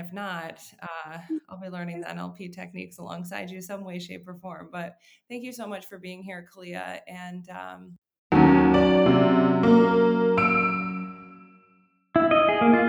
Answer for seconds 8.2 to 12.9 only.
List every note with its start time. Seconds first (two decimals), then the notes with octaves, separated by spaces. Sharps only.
8.32 D#2 F#3 C#4
8.74 D5
9.06 C3
9.63 A#3
10.37 E6 D7
12.16 E4
12.31 D#5
12.49 G#4
12.61 A#3
12.73 F4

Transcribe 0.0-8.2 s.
If not, uh, I'll be learning the NLP techniques alongside you, some way, shape, or form. But thank you so much for being here, Kaleah. And um,